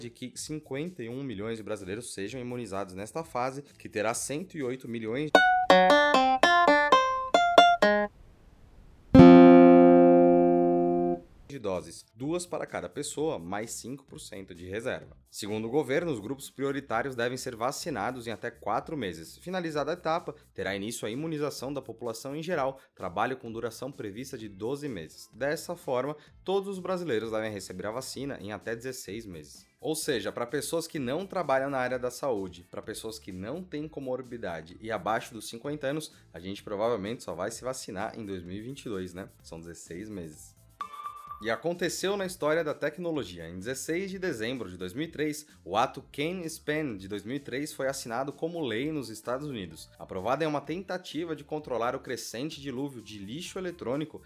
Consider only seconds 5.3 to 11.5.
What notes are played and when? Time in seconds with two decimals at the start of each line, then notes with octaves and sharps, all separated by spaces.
5.35 F#5
5.70 F#3
5.90 D4
6.14 C4
6.43 F4
6.68 D4
6.92 C5
7.34 F5
7.58 F5
7.82 G#3
9.15 F3 C4